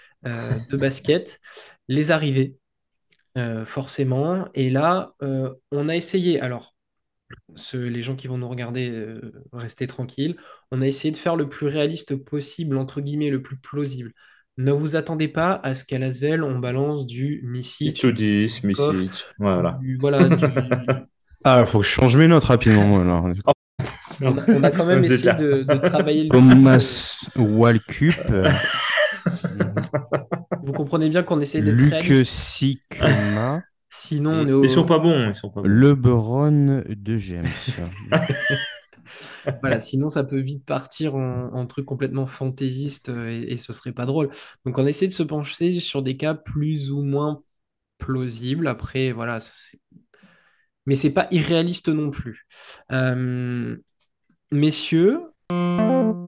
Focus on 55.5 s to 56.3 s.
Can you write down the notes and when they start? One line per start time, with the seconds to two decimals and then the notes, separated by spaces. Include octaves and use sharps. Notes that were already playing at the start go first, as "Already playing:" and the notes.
Already playing: F3
55.78 A3
55.89 C4
56.02 A3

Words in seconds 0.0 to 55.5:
euh, de basket. Les arrivées. Euh, forcément. Et là, euh, on a essayé, alors, ce- les gens qui vont nous regarder, euh, restez tranquilles, on a essayé de faire le plus réaliste possible, entre guillemets, le plus plausible. Ne vous attendez pas à ce qu'à Lasvel, on balance du Itudis, Koff, Misic. Voilà. du, voilà, du- Ah, faut que je change mes notes rapidement. alors. on, a, on a quand même essayé de, de travailler le Thomas Walkup, euh, Vous comprenez bien qu'on essaie d'être Luc. Sikma, Sinon, on est au... Ils sont pas bons. Ils sont pas bons. LeBron de James. Voilà, sinon ça peut vite partir en, en truc complètement fantaisiste euh, et, et ce serait pas drôle. Donc on essaie de se pencher sur des cas plus ou moins plausibles. Après, voilà, ça, mais c'est pas irréaliste non plus. Euh, Messieurs,